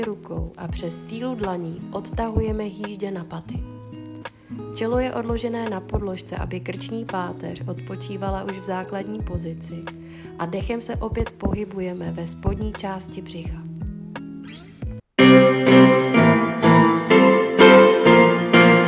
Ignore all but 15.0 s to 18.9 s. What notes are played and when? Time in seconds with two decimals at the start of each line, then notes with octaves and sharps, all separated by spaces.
15.19 C3 G3 C4
15.67 C3 G3 C4
16.14 A2 E3 A#3
16.63 A2 E3 A#3
17.10 G3 C4 F4 A4 C5
17.59 G3 C4 F4 A4 C5
18.05 A#2 F3 A#3 F4
18.53 A#2 F3 A#3 F4